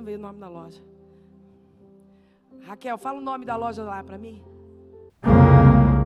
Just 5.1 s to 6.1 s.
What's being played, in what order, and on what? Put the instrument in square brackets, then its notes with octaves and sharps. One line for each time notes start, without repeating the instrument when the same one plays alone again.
[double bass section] C2 F2 C#3 G#3 A#3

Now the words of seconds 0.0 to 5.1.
vez o nome da loja. Raquel, fala o nome da loja lá para mim.